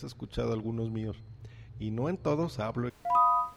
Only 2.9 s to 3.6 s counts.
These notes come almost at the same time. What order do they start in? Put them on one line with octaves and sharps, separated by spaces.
F5 B5 D#6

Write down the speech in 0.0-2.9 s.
escuchado algunos míos, y no en todos hablo